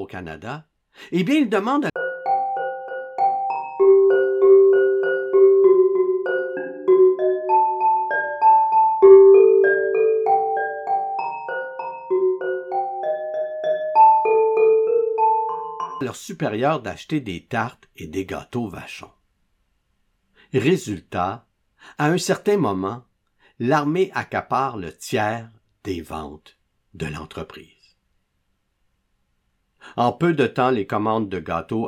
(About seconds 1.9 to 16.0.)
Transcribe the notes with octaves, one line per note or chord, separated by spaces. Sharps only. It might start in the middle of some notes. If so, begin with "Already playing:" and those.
C5
G5
C5
C5
G5
A#5
G4
C5
G4
C5
C5
G4
F#4
F#4
C5
D4
F#4
D#5
A5
A5
D5
A5
A5
G4
A4
D5
A4
G5
D5
G5
A#5
C5
A#5
F#4
C5
G5
D#5
D#5
D#5
A5
A4
A4
A#4
A5
C6
C6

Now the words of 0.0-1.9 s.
au Canada, eh bien, ils demandent à